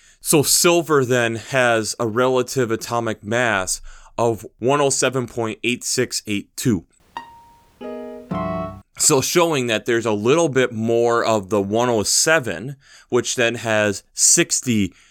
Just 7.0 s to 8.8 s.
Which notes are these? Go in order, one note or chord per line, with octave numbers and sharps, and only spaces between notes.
A#5
B3 G#4 A#4 D#5
C2 G2 D3 F3 F#4 E5 C6